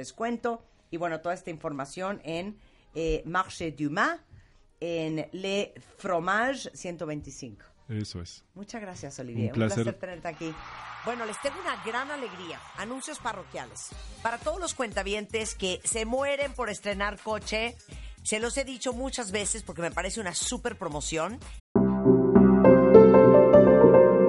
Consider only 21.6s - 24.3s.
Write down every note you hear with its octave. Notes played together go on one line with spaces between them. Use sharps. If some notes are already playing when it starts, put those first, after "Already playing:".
C2
C3 F#3
C2
C3 F#3 C5
C2 A4
C5
C3 F#3
D5
C2 D5
C5
C3 F#3 A#4
C5